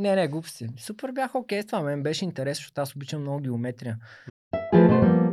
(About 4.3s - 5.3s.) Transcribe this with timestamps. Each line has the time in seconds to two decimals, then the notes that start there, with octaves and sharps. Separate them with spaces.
4.53 E5
4.72 E3 F3 A3 E4 F4 G#4
4.89 B2 A3 C5
5.02 F3 G3 A#3 B3